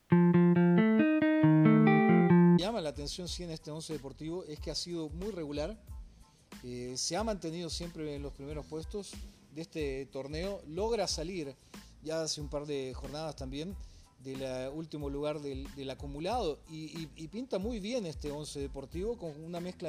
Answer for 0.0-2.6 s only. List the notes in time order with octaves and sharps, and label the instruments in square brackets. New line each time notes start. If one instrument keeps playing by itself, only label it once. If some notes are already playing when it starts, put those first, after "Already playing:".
[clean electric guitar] F3
F3
F3
A3
D#4
D#4
D#3
A3
G4
F3
F3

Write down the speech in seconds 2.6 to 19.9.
llama la atención sí en este once deportivo es que ha sido muy regular, se ha mantenido siempre en los primeros puestos este torneo, logra salir ya hace un par de jornadas también del último lugar del, acumulado y, pinta muy bien este once deportivo con una mezcla